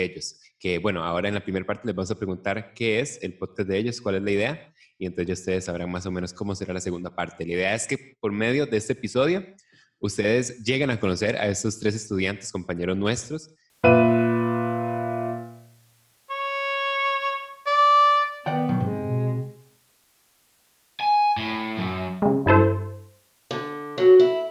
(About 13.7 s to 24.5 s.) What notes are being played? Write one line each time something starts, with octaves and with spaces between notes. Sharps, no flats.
A#2 B4 E5 D#7
C#5
D5
D#3 B3 D5 F#5 G5
B2 D#3 F#3
G#2 C3 G#3
B2
G#5
A2
F#2
C#3 G#3
G2 E4 A4 C5
D3
F#3
E4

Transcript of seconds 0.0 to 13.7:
ellos. Que bueno, ahora en la primera parte les vamos a preguntar qué es el podcast de ellos, cuál es la idea y entonces ustedes sabrán más o menos cómo será la segunda parte. La idea es que por medio de este episodio ustedes lleguen a conocer a estos tres estudiantes, compañeros nuestros,